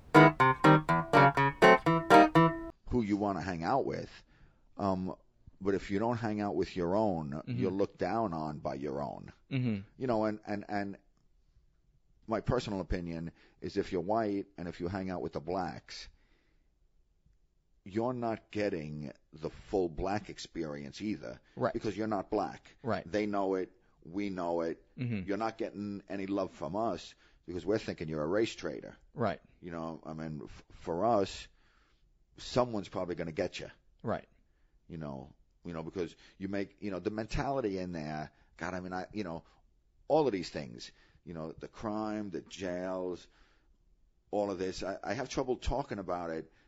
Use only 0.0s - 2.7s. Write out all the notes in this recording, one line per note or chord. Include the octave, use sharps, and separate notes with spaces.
D#3 G#3 B3 E4
C3
D#3 G3 C4
E2
C#3 F#3 A#3 D4
C#3
F#3 A3 C4
E3
G3 A#3 D#4
E3